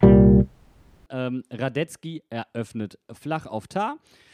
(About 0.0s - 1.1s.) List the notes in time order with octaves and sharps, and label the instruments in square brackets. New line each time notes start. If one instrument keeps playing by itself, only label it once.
[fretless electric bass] C2 A#2 G3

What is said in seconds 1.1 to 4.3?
Ähm, Radetzky eröffnet flach auf Tar.